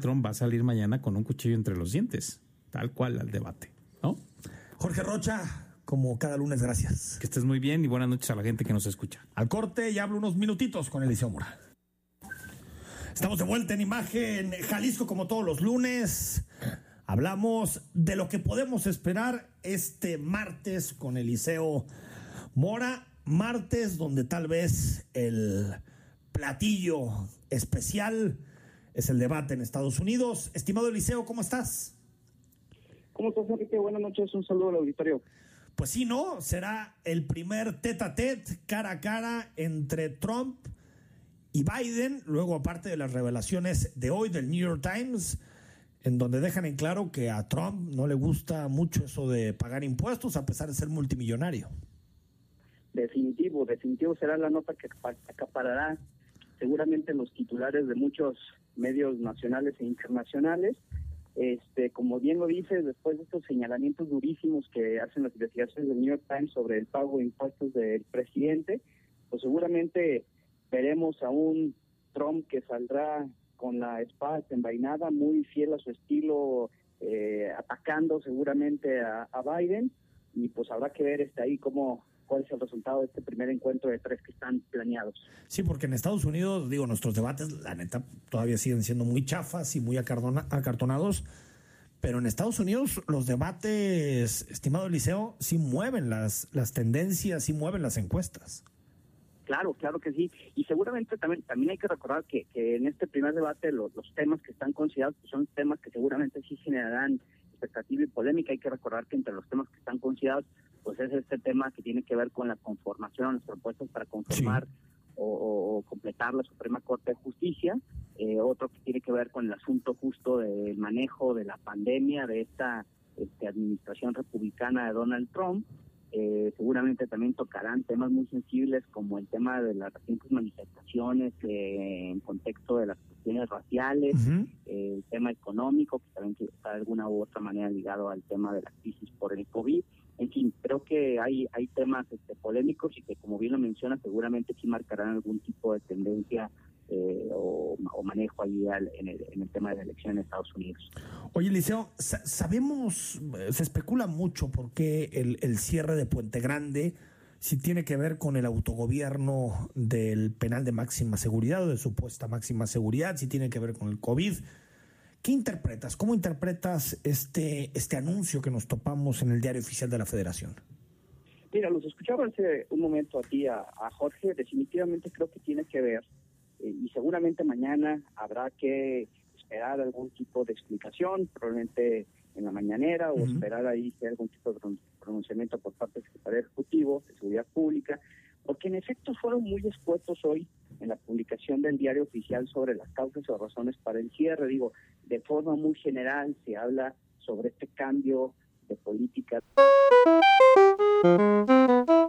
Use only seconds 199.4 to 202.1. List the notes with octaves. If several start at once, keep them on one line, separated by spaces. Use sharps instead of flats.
C#5
B4
E4
G5
C5
G4
G#4
F3
G#3
C4
B3
E4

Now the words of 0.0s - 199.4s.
Trump va a salir mañana con un cuchillo entre los dientes, tal cual al debate, ¿no? Jorge Rocha, como cada lunes, gracias. Que estés muy bien y buenas noches a la gente que nos escucha. Al corte y hablo unos minutitos con Eliseo Mora. Estamos de vuelta en imagen Jalisco como todos los lunes. Hablamos de lo que podemos esperar este martes con Eliseo Mora. Martes donde tal vez el platillo especial es el debate en Estados Unidos. Estimado Eliseo, ¿cómo estás? ¿Cómo estás, Enrique? Buenas noches, un saludo al auditorio. Pues sí, ¿no? Será el primer tete a tete, cara a cara, entre Trump y Biden, luego aparte de las revelaciones de hoy del New York Times, en donde dejan en claro que a Trump no le gusta mucho eso de pagar impuestos a pesar de ser multimillonario. Definitivo, definitivo será la nota que acaparará seguramente los titulares de muchos medios nacionales e internacionales. Este, como bien lo dice, después de estos señalamientos durísimos que hacen las investigaciones del New York Times sobre el pago de impuestos del presidente, pues seguramente veremos a un Trump que saldrá con la espada envainada, muy fiel a su estilo, eh, atacando seguramente a, Biden, y pues habrá que ver este ahí cómo cuál es el resultado de este primer encuentro de tres que están planeados. Sí, porque en Estados Unidos, digo, nuestros debates, la neta, todavía siguen siendo muy chafas y muy acartonados, pero en Estados Unidos los debates, estimado Eliseo, sí mueven las, las tendencias, sí mueven las encuestas. Claro, claro que sí. Y seguramente también también hay que recordar que, que en este primer debate los, los temas que están considerados pues, son temas que seguramente sí generarán expectativa y polémica. Hay que recordar que entre los temas que están considerados pues es este tema que tiene que ver con la conformación, las propuestas para conformar o, completar la Suprema Corte de Justicia. Eh, otro que tiene que ver con el asunto justo del manejo de la pandemia de esta este, administración republicana de Donald Trump. Eh, seguramente también tocarán temas muy sensibles como el tema de las recientes manifestaciones eh, en contexto de las cuestiones raciales, eh, el tema económico, que también está de alguna u otra manera ligado al tema de la crisis por el COVID. En fin, creo que hay, hay temas este, polémicos y que, como bien lo menciona, seguramente sí marcarán algún tipo de tendencia eh, o, manejo ahí en, el, tema de la elección en Estados Unidos. Oye, Liceo, sabemos, eh, se especula mucho por qué el, cierre de Puente Grande, si tiene que ver con el autogobierno del penal de máxima seguridad o de supuesta máxima seguridad, si tiene que ver con el COVID. ¿Qué interpretas? ¿Cómo interpretas este, este anuncio que nos topamos en el diario oficial de la Federación? Mira, los escuchaba hace un momento a ti, a Jorge. Definitivamente creo que tiene que ver eh, y seguramente mañana habrá que esperar algún tipo de explicación, probablemente en la mañanera o esperar ahí que algún tipo de pronunciamiento por parte del secretario ejecutivo de Seguridad Pública, porque en efecto fueron muy escuetos hoy en la publicación del diario oficial sobre las causas o razones para el cierre. Digo, de forma muy general se habla sobre este cambio de política